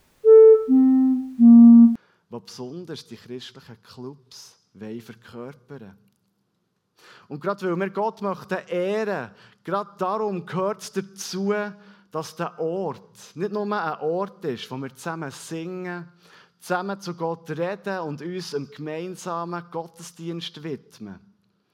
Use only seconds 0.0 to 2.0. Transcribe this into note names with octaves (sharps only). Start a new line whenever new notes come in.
A4
C4
A#3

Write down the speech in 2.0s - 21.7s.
was besonders die christlichen Clubs verkörpern wollen. Und gerade weil wir Gott möchten ehren, gerade darum gehört es dazu, dass der Ort nicht nur ein Ort ist, wo wir zusammen singen, zusammen zu Gott reden und uns einem gemeinsamen Gottesdienst widmen.